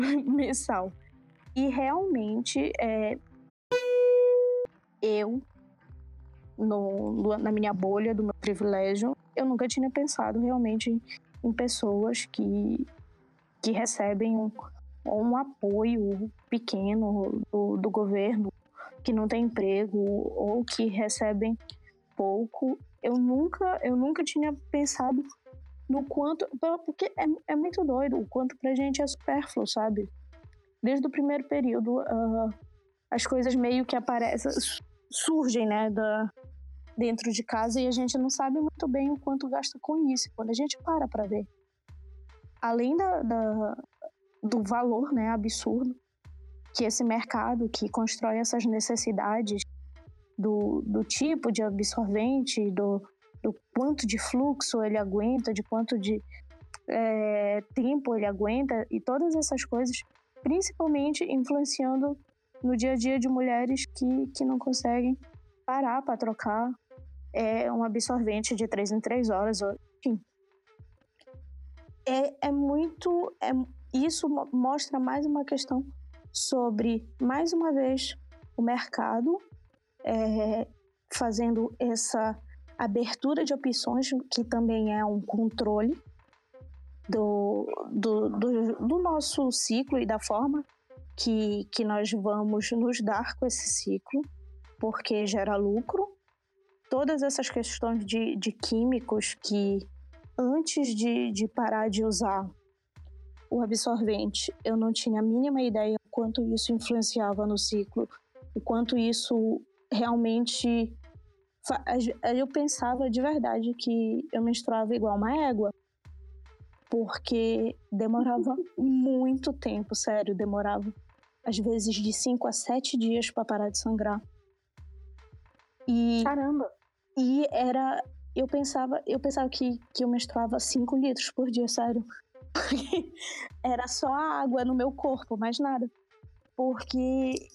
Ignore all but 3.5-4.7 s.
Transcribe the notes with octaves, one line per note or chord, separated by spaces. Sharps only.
B4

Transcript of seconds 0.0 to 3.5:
mensal. E realmente, é,